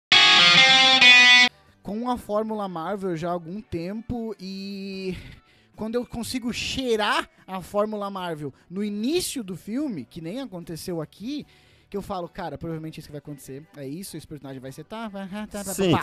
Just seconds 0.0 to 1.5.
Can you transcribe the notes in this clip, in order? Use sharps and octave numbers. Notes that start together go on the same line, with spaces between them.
F#4 G#4
F3
C4
B3